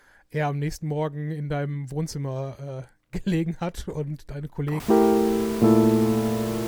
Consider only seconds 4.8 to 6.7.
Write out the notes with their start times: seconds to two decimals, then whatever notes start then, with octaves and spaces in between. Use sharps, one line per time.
4.88 A3 E4 G4 A#4
5.61 A#2 A3 E4 A4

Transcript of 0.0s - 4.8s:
er am nächsten Morgen in deinem Wohnzimmer äh, gelegen hat und deine Kollegen.